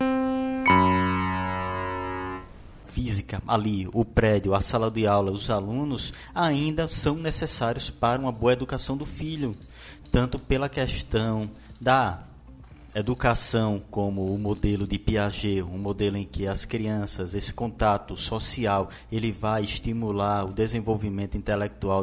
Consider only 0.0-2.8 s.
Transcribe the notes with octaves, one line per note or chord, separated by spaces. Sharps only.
C4
F#2 B5 C#7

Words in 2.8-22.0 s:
física, ali, o prédio, a sala de aula, os alunos, ainda são necessários para uma boa educação do filho, tanto pela questão da educação como o modelo de Piaget, um modelo em que as crianças, esse contato social, ele vai estimular o desenvolvimento intelectual